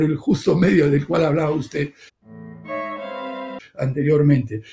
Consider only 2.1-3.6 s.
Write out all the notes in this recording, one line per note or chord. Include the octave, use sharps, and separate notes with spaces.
E2 A2
G#2 D#4 C#5 E5 C#6
G3 C4 B4 C5 E5 F5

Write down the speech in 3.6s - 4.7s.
anteriormente.